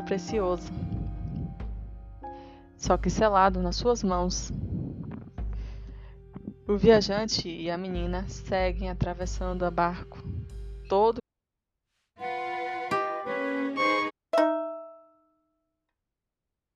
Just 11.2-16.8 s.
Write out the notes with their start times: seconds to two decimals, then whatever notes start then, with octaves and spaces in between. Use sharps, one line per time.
12.20 F4 B4 F#5
12.91 G4 D#5
13.25 A#3 C#4 B4
13.77 D#4 G#4 B4 C5 C#6
14.33 D#4 E5